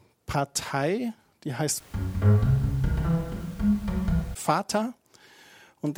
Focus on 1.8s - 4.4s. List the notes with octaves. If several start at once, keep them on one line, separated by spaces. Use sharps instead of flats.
F#2
F#2
G#2
C3
C#3
D#3
D#3
E3
F#3
G#3
F#3
E3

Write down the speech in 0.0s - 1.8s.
Partei, die heißt